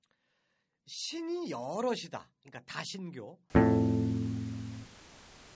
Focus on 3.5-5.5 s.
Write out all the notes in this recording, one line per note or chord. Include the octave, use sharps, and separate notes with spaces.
F2 A2